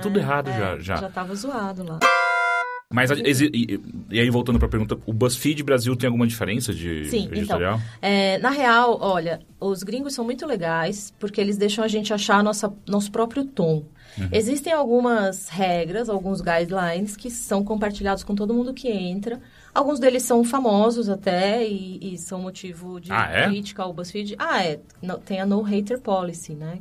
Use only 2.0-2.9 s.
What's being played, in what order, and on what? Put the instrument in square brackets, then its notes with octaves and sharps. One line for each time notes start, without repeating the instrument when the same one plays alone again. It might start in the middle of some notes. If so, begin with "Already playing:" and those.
[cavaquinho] B4 C5 D6 [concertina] F5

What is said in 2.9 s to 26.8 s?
Mas, a- exi- e, e aí, voltando pra pergunta, o BuzzFeed Brasil tem alguma diferença de Sim, então. editorial? é, na real, olha, os gringos são muito legais porque eles deixam a gente achar a nossa, nosso próprio tom. Uhum. Existem algumas regras, alguns guidelines que são compartilhados com todo mundo que entra. Alguns deles são famosos até e, e são motivo de Ah, é? crítica ao BuzzFeed. Ah, é. No- tem a No Hater Policy, né?